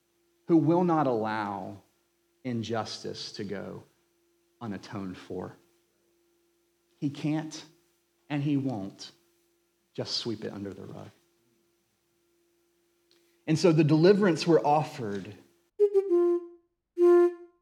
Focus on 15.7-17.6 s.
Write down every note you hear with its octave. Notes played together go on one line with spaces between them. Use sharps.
G#4
G4
F4
F4